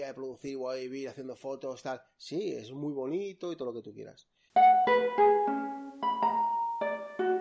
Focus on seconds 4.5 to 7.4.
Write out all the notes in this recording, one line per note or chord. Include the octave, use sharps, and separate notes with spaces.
F#5
B4
G#4
C#4
B5
A#5
D5
F#4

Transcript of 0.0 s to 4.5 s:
a producir, voy a vivir haciendo fotos, tal. Sí, es muy bonito y todo lo que tú quieras.